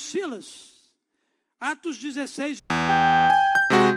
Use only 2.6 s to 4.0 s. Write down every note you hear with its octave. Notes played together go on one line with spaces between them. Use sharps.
E2
G5
G#5
G6
C3 G#3 F#4